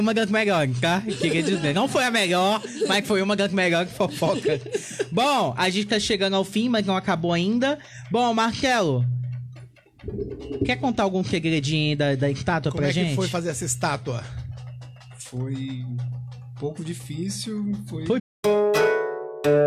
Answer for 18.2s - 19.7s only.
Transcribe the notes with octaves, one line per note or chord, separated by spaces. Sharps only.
G#3
F#4 A4 B4 C#5 D#5 E5
D3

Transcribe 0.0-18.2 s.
uma das melhores, tá? Queria dizer, não foi a melhor, mas foi uma das melhores fofoca. Bom, a gente tá chegando ao fim, mas não acabou ainda. Bom, Marcelo, quer contar algum segredinho aí da, da estátua Como pra é gente? que foi fazer essa estátua? Foi pouco difícil. Foi, Foi